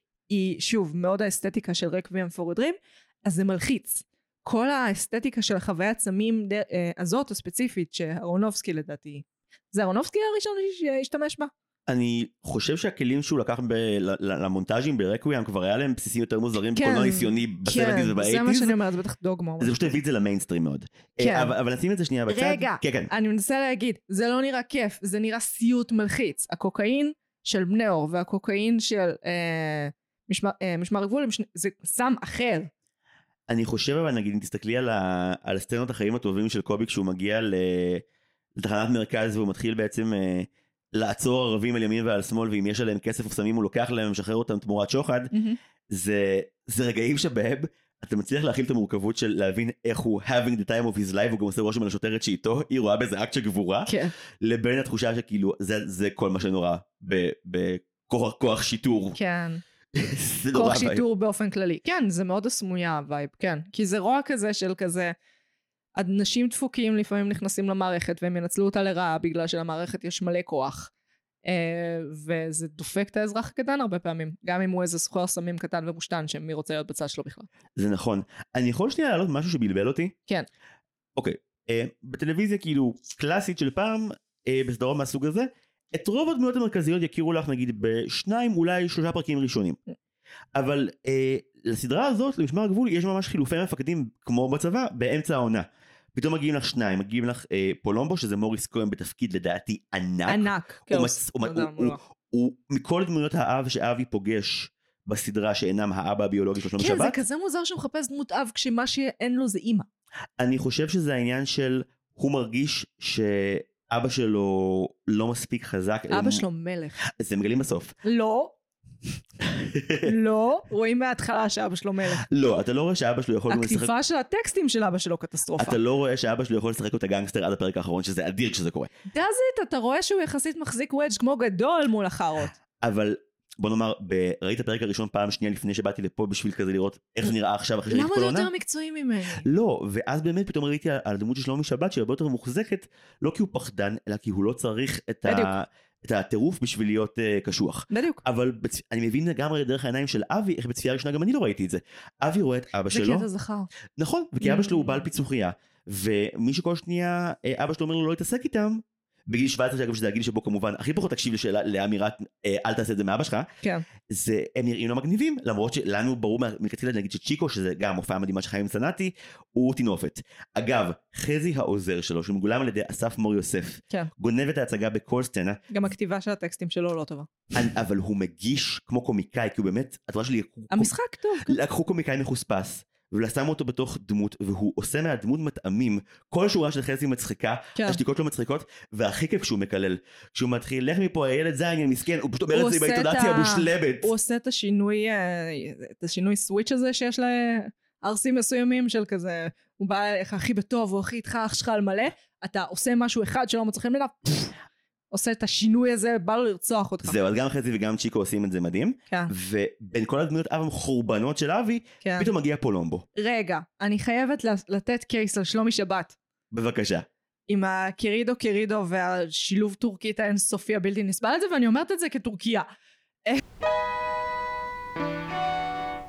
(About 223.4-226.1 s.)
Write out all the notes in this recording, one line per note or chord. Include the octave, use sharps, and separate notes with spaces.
B4 D#5 G#5
E3 D4
F#4